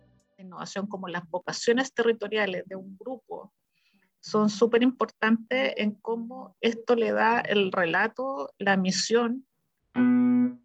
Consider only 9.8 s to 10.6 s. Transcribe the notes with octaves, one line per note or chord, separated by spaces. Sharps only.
B2 B3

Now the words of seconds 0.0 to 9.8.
Innovación como las vocaciones territoriales de un grupo son súper importantes en cómo esto le da el relato, la misión